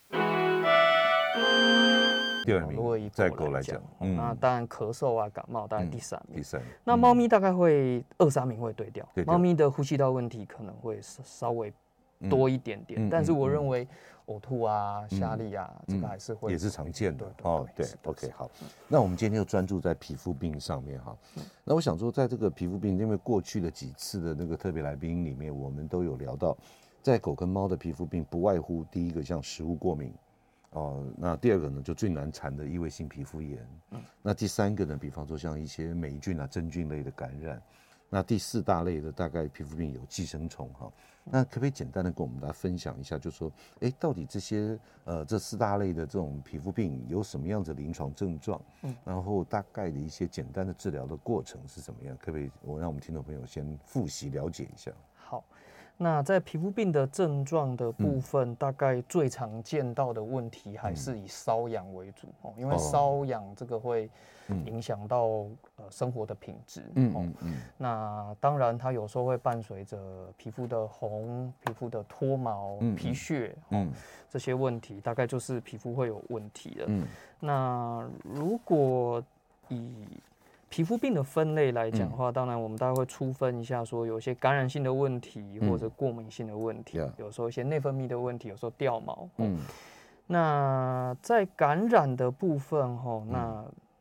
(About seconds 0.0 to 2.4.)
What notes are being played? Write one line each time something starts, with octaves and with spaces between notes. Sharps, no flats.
E3 G#3 F#4
D5 E5 F#5
A#3 C4 G#4 G6